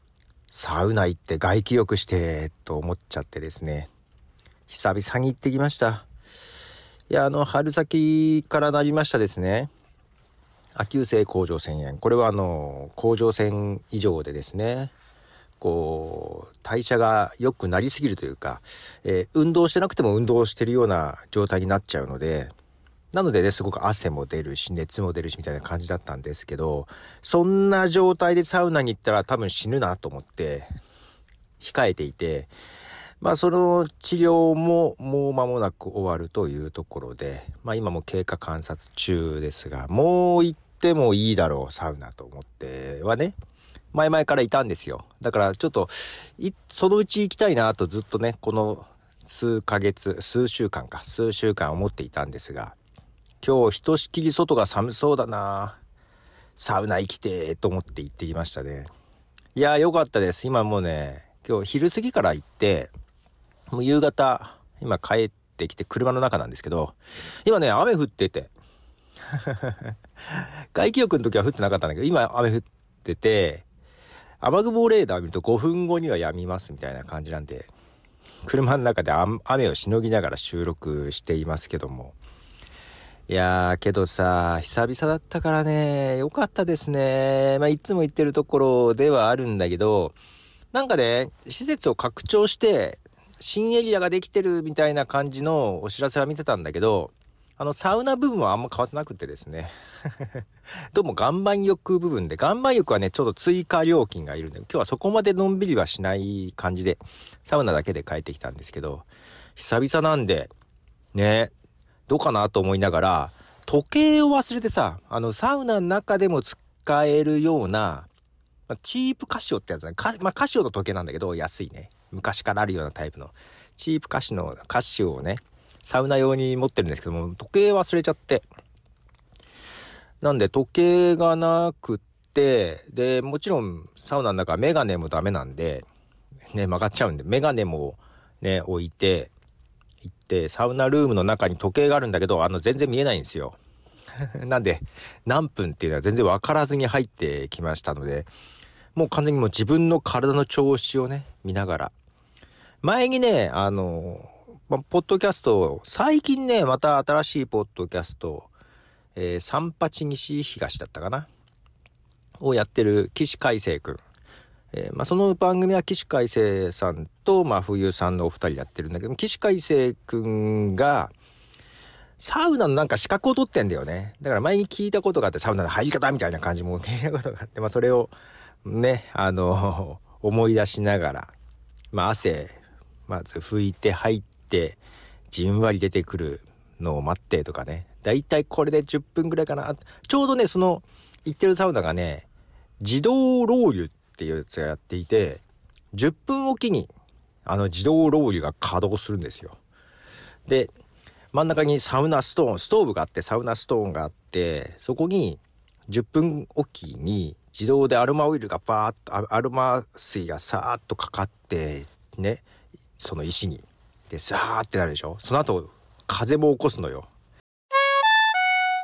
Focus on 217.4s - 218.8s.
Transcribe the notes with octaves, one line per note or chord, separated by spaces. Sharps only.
C#5
A5
F#5